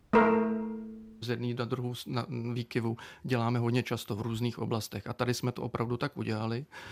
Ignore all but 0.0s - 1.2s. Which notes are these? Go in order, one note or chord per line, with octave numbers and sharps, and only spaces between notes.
A3 A#4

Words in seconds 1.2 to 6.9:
z jedné na druhou na výkyvu děláme hodně často v různých oblastech a tady jsme to opravdu tak udělali